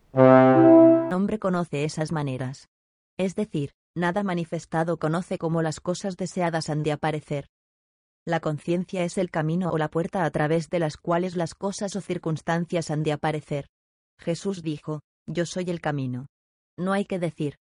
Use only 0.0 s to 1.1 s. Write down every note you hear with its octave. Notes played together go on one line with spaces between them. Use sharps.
C3
E4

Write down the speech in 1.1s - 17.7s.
hombre conoce esas maneras. Es decir, nada manifestado conoce cómo las cosas deseadas han de aparecer. La conciencia es el camino o la puerta a través de las cuales las cosas o circunstancias han de aparecer. Jesús dijo, Yo soy el camino. No hay que decir,